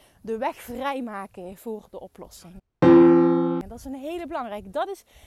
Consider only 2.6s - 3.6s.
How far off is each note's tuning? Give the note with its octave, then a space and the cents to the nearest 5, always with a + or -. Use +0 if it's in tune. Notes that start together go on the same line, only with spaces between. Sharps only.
F3 -40 C4 +10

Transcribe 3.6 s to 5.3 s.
En dat is een hele belangrijke. Dat is,